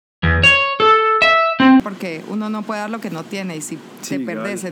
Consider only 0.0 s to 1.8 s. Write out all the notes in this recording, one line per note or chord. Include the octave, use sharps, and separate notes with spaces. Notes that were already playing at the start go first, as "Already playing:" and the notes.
E2
C#5
A4
E5
C4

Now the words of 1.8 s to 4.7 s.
Porque uno no puede dar lo que no tiene y si Sí, te perdes cabal.